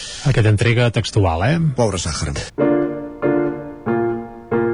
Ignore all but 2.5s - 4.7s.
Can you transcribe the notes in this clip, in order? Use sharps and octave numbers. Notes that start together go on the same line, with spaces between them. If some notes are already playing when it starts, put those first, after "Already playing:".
D3 A#3 D4 F4
D3 A#3 D4 F4
A#2 A#3 F4
A#2 A#3 F4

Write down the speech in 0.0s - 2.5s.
Aquesta entrega textual, eh? Pobre Sàhara.